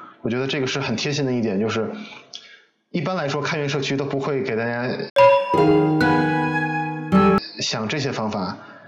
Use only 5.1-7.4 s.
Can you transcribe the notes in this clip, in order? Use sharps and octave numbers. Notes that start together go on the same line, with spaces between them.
C#5 B5
D#3 G#4 F5
B3 B4 G#5 F#6
G3 A4 G#5 C#6 E6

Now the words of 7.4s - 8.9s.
想这些方法，